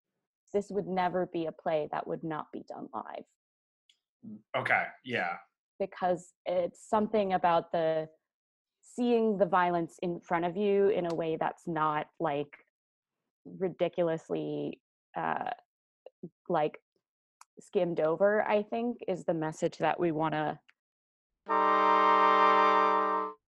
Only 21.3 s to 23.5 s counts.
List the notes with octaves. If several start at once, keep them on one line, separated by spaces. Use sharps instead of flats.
G3 D#4 A4 A#5 C6 D6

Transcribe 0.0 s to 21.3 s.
this would never be a play that would not be done live mm, okay yeah because it's something about the seeing the violence in front of you in a way that's not like ridiculously uh like skimmed over i think is the message that we want to